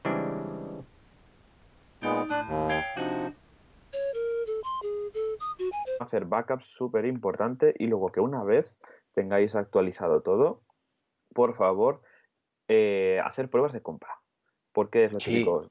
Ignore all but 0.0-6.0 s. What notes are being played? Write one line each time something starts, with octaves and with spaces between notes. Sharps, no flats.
C#3 E3 G3 G#3 C4 D4
A#2 G#3 B3 D#4 D5
A2 D4 F#6
D#2
C#5 F5 G5
C3 F3 D4 D#4 F#4
C#5
A#4
A4
C6
G#4
A4
D#6
F#4
G#5
C5